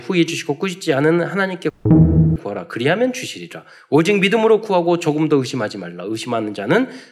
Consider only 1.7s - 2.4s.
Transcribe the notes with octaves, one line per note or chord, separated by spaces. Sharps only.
A2
E3
E2